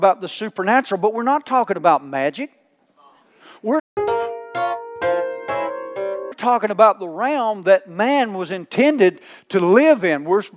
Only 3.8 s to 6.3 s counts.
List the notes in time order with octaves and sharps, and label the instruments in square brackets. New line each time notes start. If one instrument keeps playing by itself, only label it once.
[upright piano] G#4
[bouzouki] A#3 [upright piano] A#4
[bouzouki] C#4 F4
[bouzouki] F3 [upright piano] C5
[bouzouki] G#3 E4 [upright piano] C#5
[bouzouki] G3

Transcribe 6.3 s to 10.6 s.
talking about the realm that man was intended to live in. We're,